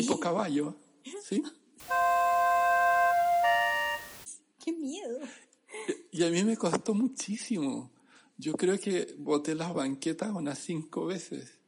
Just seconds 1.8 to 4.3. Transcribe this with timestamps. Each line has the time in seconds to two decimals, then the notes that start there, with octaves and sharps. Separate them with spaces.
1.90 C5 F5
3.43 D5 A#5